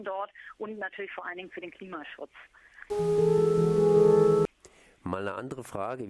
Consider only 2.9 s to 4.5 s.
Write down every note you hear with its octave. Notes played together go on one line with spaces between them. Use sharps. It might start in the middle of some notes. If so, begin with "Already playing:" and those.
Already playing: G#4
E3
E3 A4
G#3 F#4
E3 F#4
G#3 G#4
D#3 A4
D#3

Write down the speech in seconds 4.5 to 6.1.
Mal eine andere Frage.